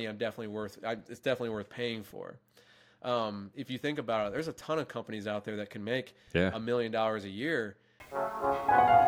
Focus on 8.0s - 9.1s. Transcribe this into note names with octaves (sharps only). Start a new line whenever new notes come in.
C#3 F#3 A3
C#3 F#3 C#4 F4 G#4
D3 F3 B3 F#4 G#5
F#5
F5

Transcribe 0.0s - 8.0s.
I'm definitely worth it's definitely worth paying for. Um, if you think about it, there's a ton of companies out there that can make a million dollars a year,